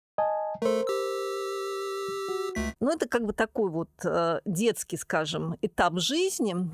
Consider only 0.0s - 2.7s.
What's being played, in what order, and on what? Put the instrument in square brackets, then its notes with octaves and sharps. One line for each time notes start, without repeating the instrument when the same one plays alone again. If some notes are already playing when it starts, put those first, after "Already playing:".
[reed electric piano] D#5 G#5 A5
[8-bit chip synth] A3 A4 [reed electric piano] A#4 C5
[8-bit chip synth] G4 E6
[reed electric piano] F#4
[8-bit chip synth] C#2 A3 B6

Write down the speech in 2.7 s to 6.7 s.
Но это как бы такой вот э, детский, скажем, этап жизни.